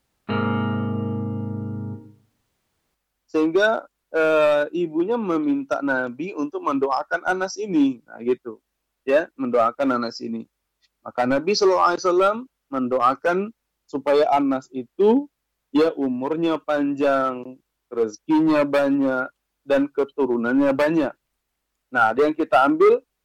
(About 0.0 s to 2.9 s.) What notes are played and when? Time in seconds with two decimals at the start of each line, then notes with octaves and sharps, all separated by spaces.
0.29 G#2 C3 A#3